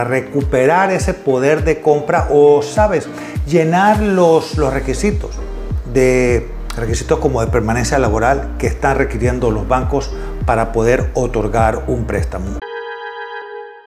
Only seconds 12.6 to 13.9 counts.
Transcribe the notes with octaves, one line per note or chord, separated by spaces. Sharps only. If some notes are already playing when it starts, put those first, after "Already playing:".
G#4 A#4 G#5 B5 G6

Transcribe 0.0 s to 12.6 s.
recuperar ese poder de compra o, sabes, llenar los, los requisitos de requisitos como de permanencia laboral que están requiriendo los bancos para poder otorgar un préstamo.